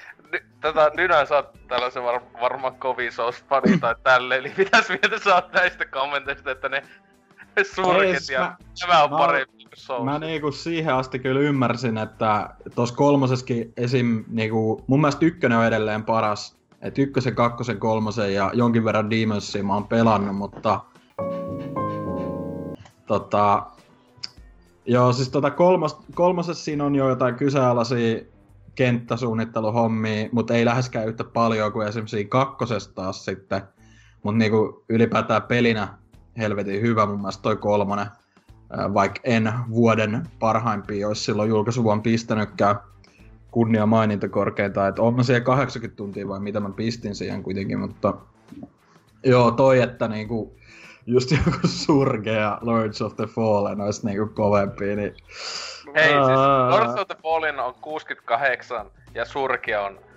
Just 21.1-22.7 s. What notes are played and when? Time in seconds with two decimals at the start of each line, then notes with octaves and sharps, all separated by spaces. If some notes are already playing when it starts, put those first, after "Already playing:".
21.18 A#2 F3 G#3 C#4 C#5 C#6
21.47 C#2 C3 D#3
21.76 G#2 D#3 G#3 C5 C6
22.05 F2 D#3 F#3 A#3 C#4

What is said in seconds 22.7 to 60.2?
tota, Joo, siis tota kolmos, kolmosessa siinä on jo jotain kyseenalaisia kenttäsuunnitteluhommia, mutta ei läheskään yhtä paljon kuin esimerkiksi kakkosessa taas sitten. Mutta niinku ylipäätään pelinä helvetin hyvä mun mielestä toi kolmonen. Vaikka en vuoden parhaimpia olisi silloin julkaisuvuonna pistänytkään kunnia maininta korkeinta, että on mä siihen 80 tuntia vai mitä mä pistin siihen kuitenkin, mutta joo toi, että niinku just joku Surge ja Lords of the Fallen olisi niinku kovempia, niin Hei, siis. Lords of the Fallen on 68 ja Surkia on